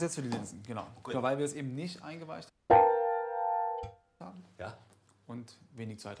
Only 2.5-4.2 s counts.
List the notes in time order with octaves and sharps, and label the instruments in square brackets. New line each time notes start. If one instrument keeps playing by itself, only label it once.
[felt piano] A#4 B4 F5 G5 A5